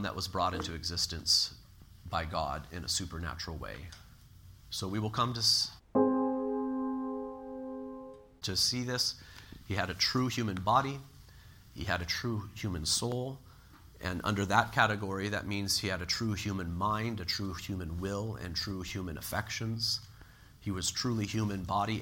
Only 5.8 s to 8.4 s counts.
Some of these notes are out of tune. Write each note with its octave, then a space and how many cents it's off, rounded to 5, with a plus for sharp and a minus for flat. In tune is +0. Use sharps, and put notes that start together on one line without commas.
C4 +0 G#4 +0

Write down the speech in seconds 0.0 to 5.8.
that was brought into existence by God in a supernatural way. So we will come to,